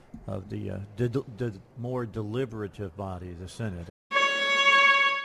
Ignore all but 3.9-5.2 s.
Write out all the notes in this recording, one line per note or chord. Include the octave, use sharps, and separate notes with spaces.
C#5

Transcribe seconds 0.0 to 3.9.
of the, uh, more deliberative body, the Senate.